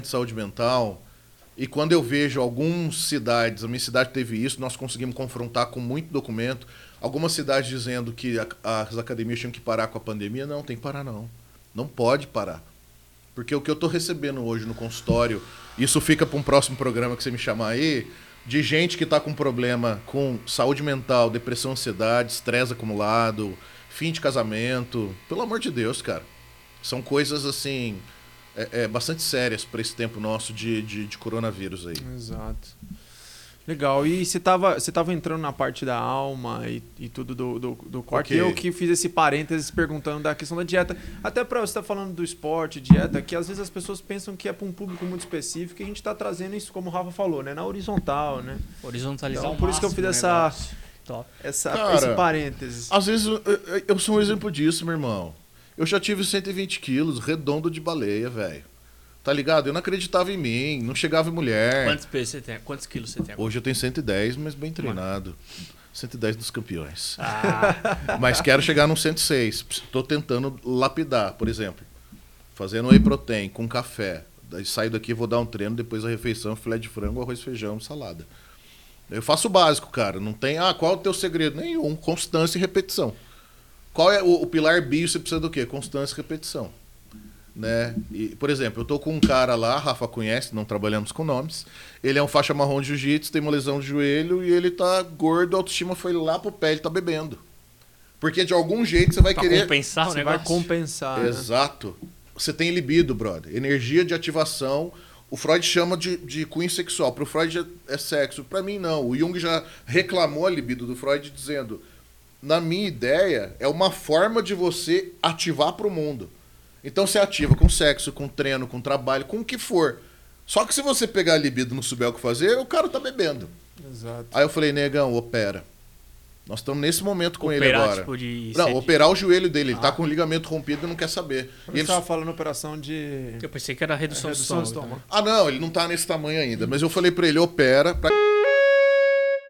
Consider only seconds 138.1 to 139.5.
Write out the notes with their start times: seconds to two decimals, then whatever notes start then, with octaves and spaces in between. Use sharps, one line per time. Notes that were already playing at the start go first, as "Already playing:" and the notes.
Already playing: G#4
138.44 C#5